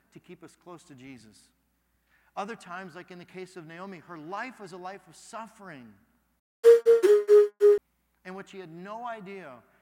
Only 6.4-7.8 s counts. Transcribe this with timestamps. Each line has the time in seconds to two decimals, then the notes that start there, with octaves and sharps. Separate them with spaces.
6.64 A#4
6.86 A#4
7.03 F#4
7.08 G#4
7.29 G#4
7.61 G#4